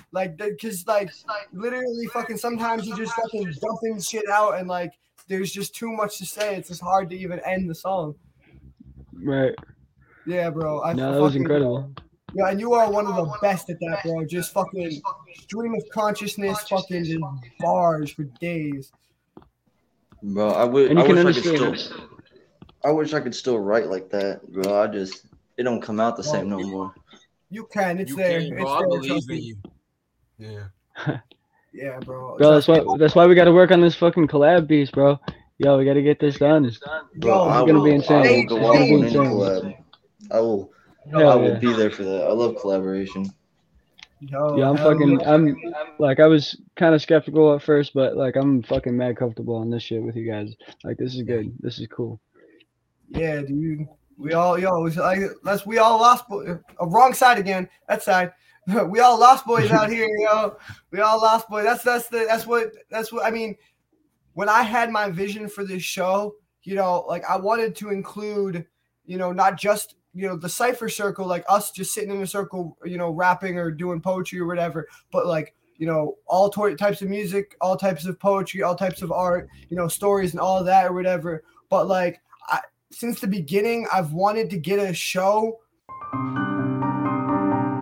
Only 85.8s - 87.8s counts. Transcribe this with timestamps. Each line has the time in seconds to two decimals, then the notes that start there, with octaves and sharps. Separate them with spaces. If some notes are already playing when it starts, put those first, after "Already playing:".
85.89 C6
86.01 D6
86.13 C3 C6 D#6
86.36 G3 D4 D6 F#6
86.59 C3
86.82 G3 D4 A#5 D6
87.05 C3 C6 D#6
87.28 G3 D4 A#5 D6
87.51 C3 G5 A#5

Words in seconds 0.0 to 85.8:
Like, because, like, literally, fucking sometimes you just fucking dumping shit out and, like, there's just too much to say. It's just hard to even end the song. Right. Yeah, bro. I No, that was incredible. Yeah, and you are one of the best at that, bro. Just fucking stream of consciousness, fucking just bars for days. Bro, I would. And I can wish I could still. I wish I could still write like that, bro. I just it don't come out the same no more. You can. It's You there. can, it's bro. I there. believe trust in you. Yeah. Yeah, bro. Bro, that's why that's why we gotta work on this fucking collab piece, bro. Yo, we gotta get this done. Bro, Yo, I it's gonna will, be I insane. will go It's off gonna on be insane. collab. I will. Hell I will yeah. be there for that. I love collaboration. Yo, Yeah, I'm fucking. yeah. I'm like I was kind of skeptical at first, but like I'm fucking mad comfortable on this shit with you guys. Like this is good. This is cool. Yeah, dude. We all, yo, it's like that's we all lost. Boy, uh, wrong side again. That side. we all lost boys out here, yo. We all lost boys. That's that's the that's what that's what I mean. When I had my vision for this show, you know, like I wanted to include, you know, not just you know the cipher circle, like us just sitting in a circle, you know, rapping or doing poetry or whatever, but like you know all types of music, all types of poetry, all types of art, you know, stories and all that or whatever. But like since the beginning I've wanted to get a show